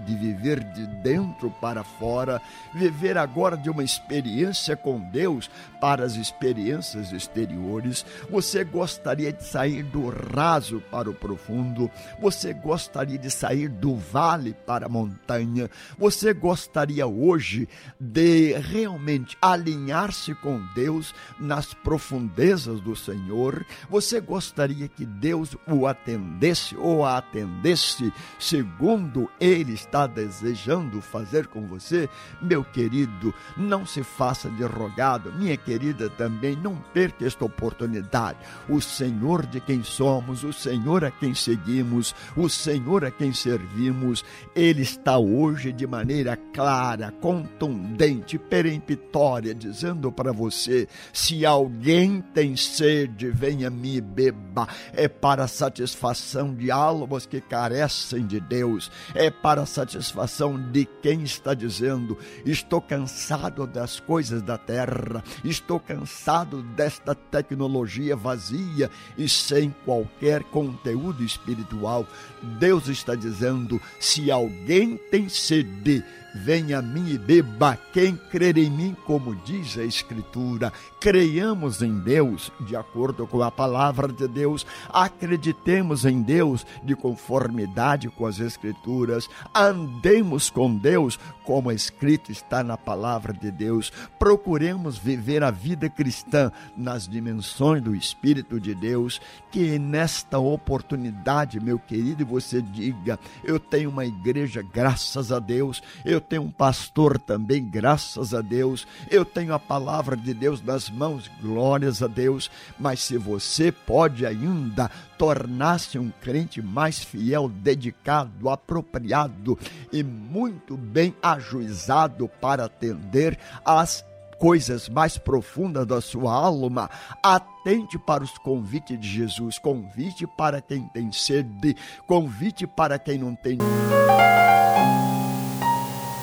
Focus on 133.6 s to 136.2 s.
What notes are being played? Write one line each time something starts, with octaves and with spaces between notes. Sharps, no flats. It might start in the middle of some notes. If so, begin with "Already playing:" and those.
Already playing: A#2 G#3
C#5
G5
F5
F5
G5
C3 G3 G#5
A#5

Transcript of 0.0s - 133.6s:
de viver de dentro para fora, viver agora de uma experiência com Deus para as experiências exteriores? Você gostaria de sair do raso para o profundo? Você gostaria de sair do vale para a montanha? Você gostaria hoje de realmente alinhar-se com Deus nas profundezas do Senhor? Você gostaria que Deus o atendesse ou a atendesse segundo ele está desejando fazer com você, meu querido, não se faça de rogado, minha querida também, não perca esta oportunidade. O Senhor de quem somos, o Senhor a quem seguimos, o Senhor a quem servimos, ele está hoje de maneira clara, contundente, peremptória, dizendo para você: se alguém tem sede, venha me beba. É para satisfazer satisfação de almas que carecem de Deus, é para a satisfação de quem está dizendo: estou cansado das coisas da terra, estou cansado desta tecnologia vazia e sem qualquer conteúdo espiritual. Deus está dizendo: se alguém tem sede, venha a mim e beba. Quem crer em mim, como diz a Escritura, creiamos em Deus, de acordo com a palavra de Deus, acreditemos em Deus de conformidade com as Escrituras, andemos com Deus, como escrito está na palavra de Deus, procuremos viver a vida cristã nas dimensões do Espírito de Deus, que nesta oportunidade, meu querido, você diga: eu tenho uma igreja, graças a Deus, eu tenho um pastor também, graças a Deus, eu tenho a palavra de Deus nas mãos, glórias a Deus. Mas se você pode ainda tornar-se um crente mais fiel, dedicado, apropriado e muito bem ajuizado para atender às coisas mais profundas da sua alma, atente para os convites de Jesus, convite para quem tem sede, convite para quem não tem